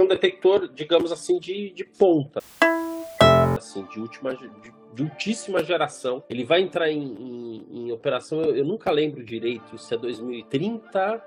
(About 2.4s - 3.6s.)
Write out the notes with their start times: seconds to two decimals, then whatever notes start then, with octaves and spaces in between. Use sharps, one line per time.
2.62 E4
3.21 F1 E5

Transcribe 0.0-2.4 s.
um detector, digamos assim, de, de ponta,